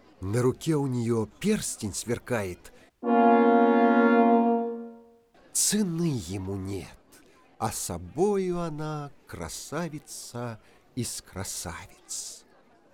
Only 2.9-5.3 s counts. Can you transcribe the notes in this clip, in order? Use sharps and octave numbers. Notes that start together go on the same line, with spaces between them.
A#3 B3 C#4 F4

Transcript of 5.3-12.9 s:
цены ему нет, а собою она красавица из красавиц.